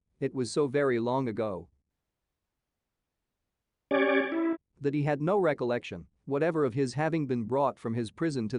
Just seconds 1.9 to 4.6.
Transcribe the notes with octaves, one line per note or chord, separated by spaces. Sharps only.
C#4 G4 C#5 D5
E4